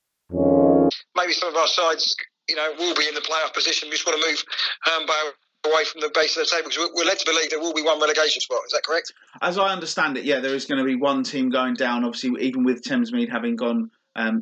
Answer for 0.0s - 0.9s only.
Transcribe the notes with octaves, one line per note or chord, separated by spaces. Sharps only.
F2 D#3 G#3 C#4 F4